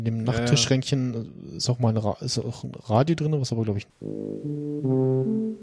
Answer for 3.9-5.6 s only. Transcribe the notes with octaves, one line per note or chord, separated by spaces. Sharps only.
G#1
D3
C3
A3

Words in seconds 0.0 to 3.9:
dem Ja. Nachttischschränkchen ist auch mal ein, Ra ist auch ein Radio drin, was aber glaube ich